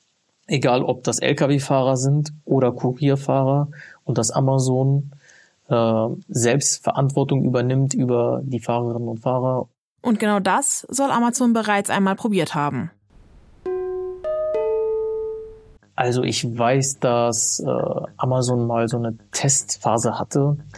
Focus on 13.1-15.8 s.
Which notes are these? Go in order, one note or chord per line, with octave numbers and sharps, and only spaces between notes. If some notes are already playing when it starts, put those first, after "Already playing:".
F#4
D#5
A4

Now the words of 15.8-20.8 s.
Also ich weiß, dass äh, Amazon mal so eine Testphase hatte,